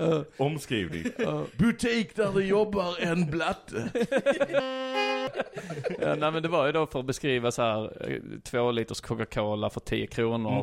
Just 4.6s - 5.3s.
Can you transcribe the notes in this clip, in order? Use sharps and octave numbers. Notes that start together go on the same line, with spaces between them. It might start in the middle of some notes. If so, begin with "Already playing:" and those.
Already playing: C4
G#4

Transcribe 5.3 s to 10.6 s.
ja, nej men det var ju då för att beskriva så här eh, två liters Coca-Cola för 10 kronor Mm.